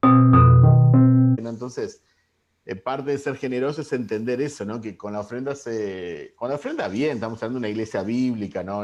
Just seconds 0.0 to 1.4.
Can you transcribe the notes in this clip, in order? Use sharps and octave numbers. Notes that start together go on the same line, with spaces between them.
B2 C4
F2 B2
D#3
C4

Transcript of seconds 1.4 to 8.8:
Entonces, eh, parte de ser generoso es entender eso, ¿no? Que con la ofrenda se. Con la ofrenda bien, estamos hablando de una iglesia bíblica, ¿no?